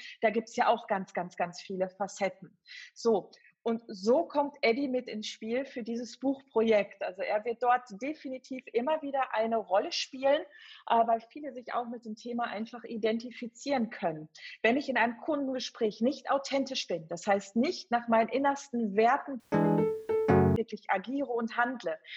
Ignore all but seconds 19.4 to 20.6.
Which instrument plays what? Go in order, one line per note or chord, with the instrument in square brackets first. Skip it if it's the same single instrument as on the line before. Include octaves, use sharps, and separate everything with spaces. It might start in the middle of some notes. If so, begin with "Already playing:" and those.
[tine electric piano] E3 G#3 D4 [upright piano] G#4
[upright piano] G#4
A4
A4
[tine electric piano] F#2 C#3 F#3 A3 C#4 [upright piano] F#4